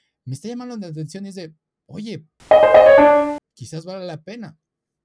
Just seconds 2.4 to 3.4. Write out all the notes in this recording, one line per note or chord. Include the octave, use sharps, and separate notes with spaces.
D#5
C5
D#5
C#5
D4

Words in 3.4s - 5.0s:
quizás vale la pena.